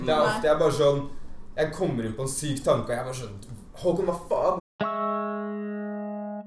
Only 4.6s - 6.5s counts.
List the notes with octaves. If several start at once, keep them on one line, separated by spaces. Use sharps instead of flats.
G#3 E5 C#6 E6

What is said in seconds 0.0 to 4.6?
Det er ofte jeg bare sånn Jeg kommer inn på en syk tanke, og jeg er bare sånn Håkon, hva faen?